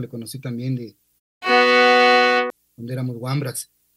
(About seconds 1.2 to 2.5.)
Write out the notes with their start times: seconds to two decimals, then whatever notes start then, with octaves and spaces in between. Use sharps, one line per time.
1.44 B3 F#4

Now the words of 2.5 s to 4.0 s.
cuando éramos guambras.